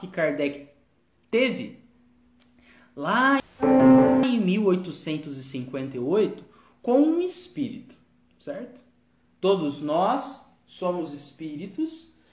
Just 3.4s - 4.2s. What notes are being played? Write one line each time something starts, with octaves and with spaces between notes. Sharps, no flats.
D3 C4
C3
D3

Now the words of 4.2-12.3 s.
em 1858 com um espírito, certo? Todos nós somos espíritos,